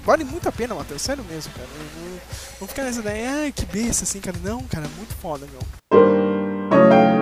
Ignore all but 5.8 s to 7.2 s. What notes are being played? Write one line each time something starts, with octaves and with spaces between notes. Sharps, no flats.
G2 D#3 G3 A#3 A#4 C5
E2 C#3 F#3 A3 C#5 D#5
F5 G5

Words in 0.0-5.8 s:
Vale muito a pena, Matheus. Sério mesmo, cara. Não, não, não fica nessa ideia, ai, que besta, assim, cara. Não, cara, muito foda, meu.